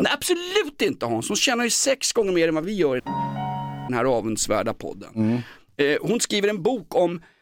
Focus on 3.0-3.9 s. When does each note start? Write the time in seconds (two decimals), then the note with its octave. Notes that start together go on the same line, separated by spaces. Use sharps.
3.06 F#2 C#3 G#3 A#5
3.36 F#5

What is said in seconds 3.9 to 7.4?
den här avundsvärda podden. Mm. Eh, hon skriver en bok om